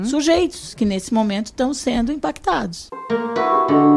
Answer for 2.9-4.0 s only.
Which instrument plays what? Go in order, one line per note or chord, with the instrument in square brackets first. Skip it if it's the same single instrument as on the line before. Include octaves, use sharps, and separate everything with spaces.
[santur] C5
[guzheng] A#3
[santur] E4 F#4 C#6 [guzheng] B4
[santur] G4 G#4
[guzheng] D3 [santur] G#3 F#4